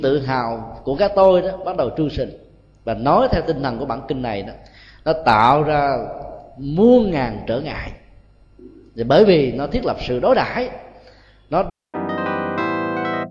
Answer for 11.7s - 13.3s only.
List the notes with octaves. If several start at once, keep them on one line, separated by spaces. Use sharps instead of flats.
F#2 E3 G3 B3 D#4
D#5
C5
G4 B4
A2 E3 G3 B3 E4 C5 E5
F#5
E5
D#5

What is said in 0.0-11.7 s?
tự hào của cái tôi đó bắt đầu trương sinh và nói theo tinh thần của bản kinh này đó, nó tạo ra muôn ngàn trở ngại. Thì bởi vì nó thiết lập sự đối đãi, nó